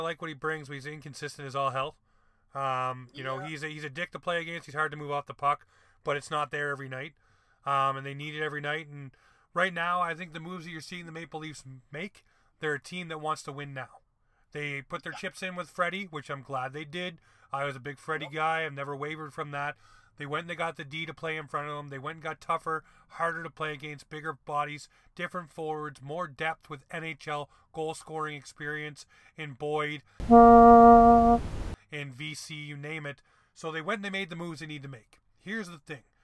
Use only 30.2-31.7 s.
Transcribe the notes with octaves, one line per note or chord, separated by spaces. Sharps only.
A#3